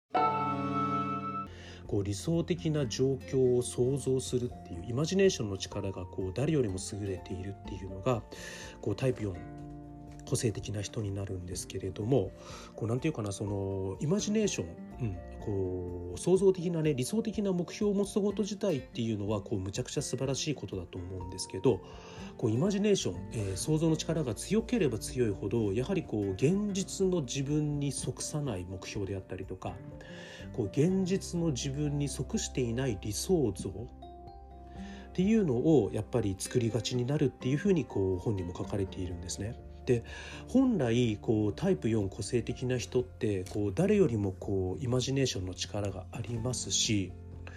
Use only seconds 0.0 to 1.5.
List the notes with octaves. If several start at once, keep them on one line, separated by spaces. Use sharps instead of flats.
G2 C#3 C#4 A4 F#5 E6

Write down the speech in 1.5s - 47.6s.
こう理想的な状況を想像するっていうイマジネーションの力がこう誰よりも優れているっていうのが こうタイプ4 個性的な人になるんですけれどもこうなんていうかなそのイマジネーション、うん、こう創造的なね理想的な目標を持つこと自体っていうのはこうむちゃくちゃ素晴らしいことだと思うんですけどこうイマジネーション、えー、想像の力が強ければ強いほどやはりこう現実の自分に即さない目標であったりとかこう現実の自分に即していない理想像っていうのをやっぱり作りがちになるっていうふうにこう本にも書かれているんですね。で 本来こうタイプ4個性的な人ってこう誰よりもこうイマジネーションの力がありますし